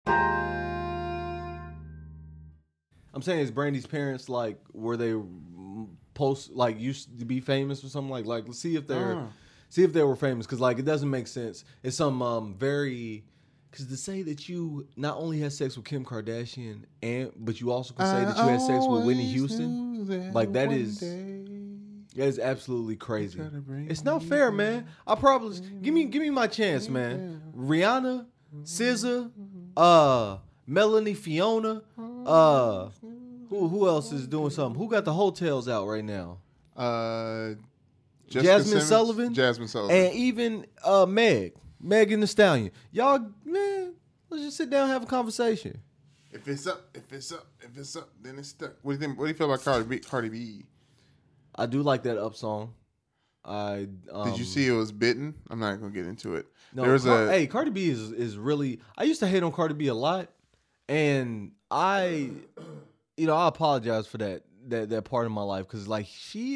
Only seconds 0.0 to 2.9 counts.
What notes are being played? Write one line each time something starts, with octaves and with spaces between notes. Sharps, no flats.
D#2 G#3 F4 G4 C5 A#5 A#6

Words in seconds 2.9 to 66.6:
I'm saying is Brandy's parents like were they post like used to be famous or something like like let's see if they're Oh. See if they were famous because like it doesn't make sense. It's some um very because to say that you not only had sex with Kim Kardashian and but you also can say that you had sex with Whitney Houston. Like, that is- That is absolutely crazy. Try to bring It's not fair, man. I probably give me give me my chance, man. Rihanna, SZA, uh, Melanie Fiona, uh, who who else is doing something? Who got the hotels out right now? Uh, Jessica Jasmine Simmons? Sullivan, Jasmine Sullivan. and even uh Meg, Megan Thee Stallion. Y'all, man, let's just sit down and have a conversation. if it's up, if it's up, if it's up, then it's stuck. What do you think? What do you feel about Cardi B? Cardi B. I do like that up song. I um, Did you see it was bitten? I'm not gonna get into it. No, there was Car- a hey Cardi B is is really. I used to hate on Cardi B a lot, and I, you know, I apologize for that that that part of my life because like she